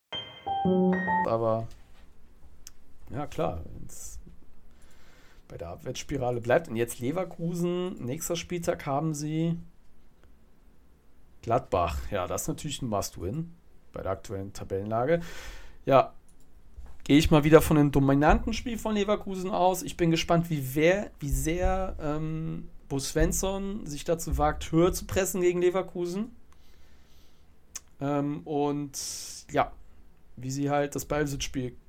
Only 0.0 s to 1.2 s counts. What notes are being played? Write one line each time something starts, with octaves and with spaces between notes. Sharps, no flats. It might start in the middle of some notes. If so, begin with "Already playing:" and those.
G7
G5
F#3
A#6
A5